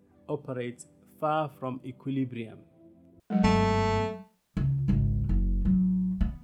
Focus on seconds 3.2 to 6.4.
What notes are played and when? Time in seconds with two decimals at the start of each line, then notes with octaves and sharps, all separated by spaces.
3.30 F#3 G#3
3.44 F#1 G2 A3 B3
4.57 C#2
4.88 G#1 C#2
5.29 F#1
5.65 A1 F#3
6.21 B3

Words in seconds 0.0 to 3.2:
operates far from equilibrium,